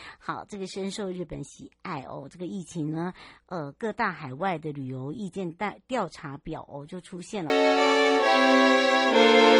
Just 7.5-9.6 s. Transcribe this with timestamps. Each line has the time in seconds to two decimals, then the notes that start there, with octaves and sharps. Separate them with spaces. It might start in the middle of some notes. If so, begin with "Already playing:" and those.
Already playing: C#4 F#4 A4 D#5
7.76 D5
8.21 C4 E4 G4 C#5
9.12 A#3 D4 F4 A4 C5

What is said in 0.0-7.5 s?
好，这个深受日本喜爱哦。这个疫情呢，呃，各大海外的旅游意见大调查表哦就出现了。